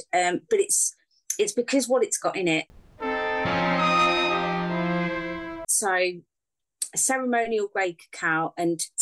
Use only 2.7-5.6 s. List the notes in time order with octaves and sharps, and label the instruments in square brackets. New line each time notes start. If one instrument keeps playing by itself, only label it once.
[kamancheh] C4 D#4 [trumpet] A4
[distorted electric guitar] F3 [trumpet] C#4
[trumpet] D#6
G4
[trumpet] E4 [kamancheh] C5